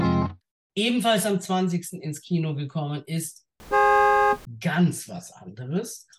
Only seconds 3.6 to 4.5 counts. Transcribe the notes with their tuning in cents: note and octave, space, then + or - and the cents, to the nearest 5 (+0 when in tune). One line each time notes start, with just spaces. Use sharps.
G#4 -15 C5 +35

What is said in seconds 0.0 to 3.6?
Ebenfalls am 20. ins Kino gekommen ist